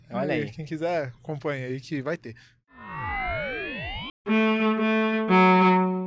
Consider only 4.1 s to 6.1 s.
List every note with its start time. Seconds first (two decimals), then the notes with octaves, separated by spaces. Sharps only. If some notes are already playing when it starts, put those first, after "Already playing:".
4.28 A3
4.78 A3
5.29 F#3